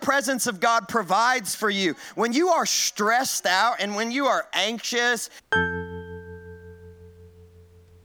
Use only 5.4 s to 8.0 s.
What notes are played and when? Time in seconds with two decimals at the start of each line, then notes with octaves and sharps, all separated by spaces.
5.52 F2 A4 G6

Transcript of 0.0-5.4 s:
presence of God provides for you. When you are stressed out and when you are anxious